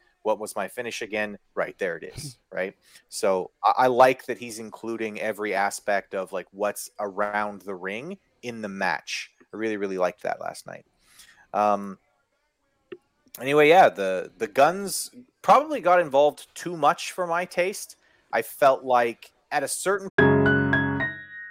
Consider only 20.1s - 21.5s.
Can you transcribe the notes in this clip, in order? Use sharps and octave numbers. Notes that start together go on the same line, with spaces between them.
F#2 C#3 G#3 G#6
F#6
G#6
A#6